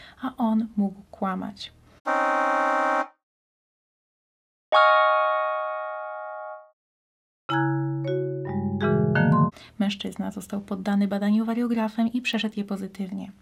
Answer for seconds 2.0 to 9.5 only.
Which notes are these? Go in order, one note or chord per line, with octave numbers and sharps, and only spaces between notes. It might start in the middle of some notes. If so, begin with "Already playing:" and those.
C4 C#4 D#4
D#5 F#5 G#5 C#6 D#6 F6
C#3 E4 G#5 A#5 F#6 G#6
F#4 C#5
G2 G3 G#3
A#2 C#3 E3 G#3 F#4 G#4
D3 D#3 F3 A3 A#3
C6